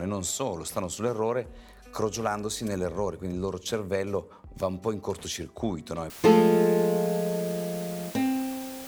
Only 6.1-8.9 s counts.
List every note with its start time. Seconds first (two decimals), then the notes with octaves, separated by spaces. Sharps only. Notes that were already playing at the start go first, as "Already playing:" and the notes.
6.24 F3 G#3 A3 F4 G#4 A4
8.15 C4